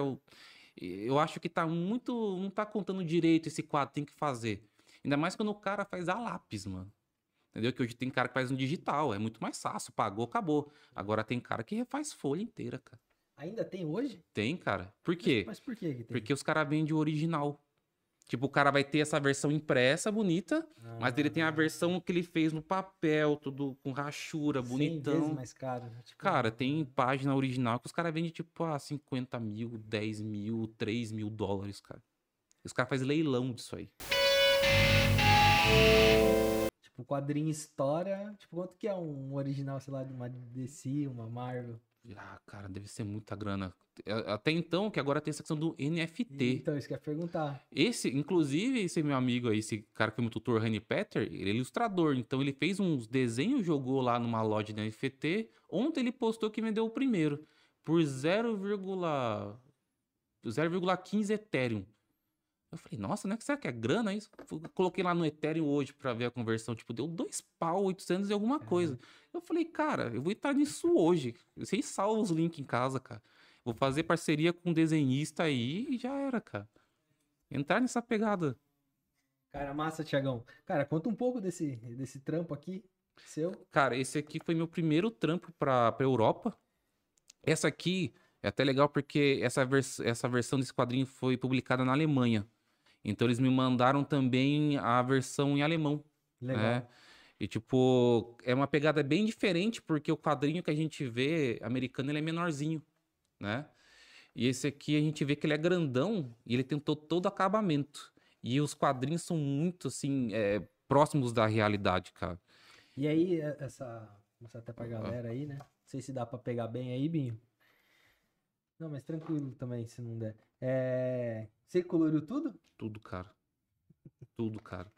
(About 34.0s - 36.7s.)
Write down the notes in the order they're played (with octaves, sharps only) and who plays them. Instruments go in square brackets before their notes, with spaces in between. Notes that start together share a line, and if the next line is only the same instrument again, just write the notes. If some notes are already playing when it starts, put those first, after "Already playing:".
[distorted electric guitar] B4 [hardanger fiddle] C#5
[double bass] G1 G#2 [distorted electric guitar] D#3 D4
[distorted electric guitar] E3 G4 [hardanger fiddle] G#4
[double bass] B1 C3 [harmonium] A2 [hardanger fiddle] B5
[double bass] G3 [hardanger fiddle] C5